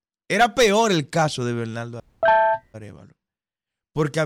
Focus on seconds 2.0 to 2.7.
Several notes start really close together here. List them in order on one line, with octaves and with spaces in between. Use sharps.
E5 G6 A5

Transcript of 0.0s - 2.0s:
Era peor el caso de Bernardo